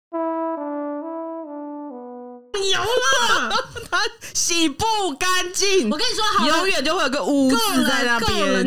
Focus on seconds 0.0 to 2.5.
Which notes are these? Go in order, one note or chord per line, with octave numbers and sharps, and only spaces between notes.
E4
D4
E4
D4
B3